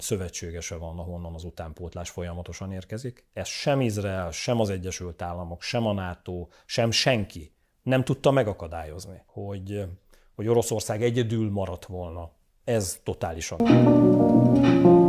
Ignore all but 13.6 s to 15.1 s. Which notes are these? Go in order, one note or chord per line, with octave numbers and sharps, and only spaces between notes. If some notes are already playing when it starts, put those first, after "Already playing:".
Already playing: A#3
B2
D4
F#3
A#3
B2
C#4
F3
F3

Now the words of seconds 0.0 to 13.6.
szövetségese van, ahonnan az utánpótlás folyamatosan érkezik. Ez sem Izrael, sem az Egyesült Államok, sem a NATO, sem senki nem tudta megakadályozni, hogy, hogy Oroszország egyedül maradt volna ez totálisan